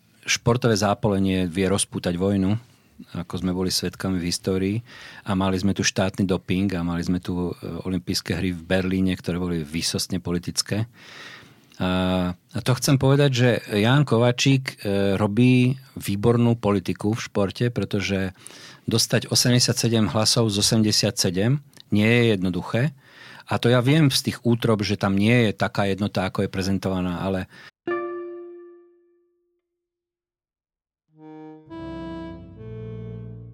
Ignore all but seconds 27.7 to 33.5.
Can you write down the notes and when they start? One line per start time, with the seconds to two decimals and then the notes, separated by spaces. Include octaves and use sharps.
27.87 F4 D5
31.11 D#3
31.69 G1 C2 F2 E4
32.53 A#1 A3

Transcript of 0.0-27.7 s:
športové zápolenie vie rozpútať vojnu, ako sme boli svetkami v histórii a mali sme tu štátny doping a mali sme tu e, olympijské hry v Berlíne, ktoré boli výsostne politické. A to chcem povedať, že Ján Kovačík e, robí výbornú politiku v športe, pretože dostať 87 hlasov z 87 nie je jednoduché. A to ja viem z tých útrob, že tam nie je taká jednota, ako je prezentovaná, ale